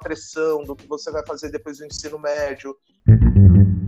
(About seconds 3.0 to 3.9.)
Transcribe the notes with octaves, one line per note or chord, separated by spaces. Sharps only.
A1 A2
A#1 A#2
G2
F2
G2